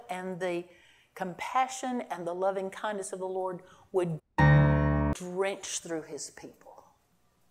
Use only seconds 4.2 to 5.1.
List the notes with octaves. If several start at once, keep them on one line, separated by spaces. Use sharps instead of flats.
D2 A#5